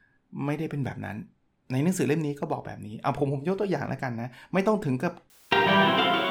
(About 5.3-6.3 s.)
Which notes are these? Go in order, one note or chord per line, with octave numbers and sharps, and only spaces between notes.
G4 A#4 F5
E3 G3 E4 D5 G5
C4 E4 F#4
C4 A4 F5 F6
E4 F#4 C#5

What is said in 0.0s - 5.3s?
ไม่ได้เป็นแบบนั้นในหนังสือเล่มนี้ก็บอกแบบนี้เอาผมผมยกตัวอย่างแล้วกันนะ ไม่ต้องถึงกับ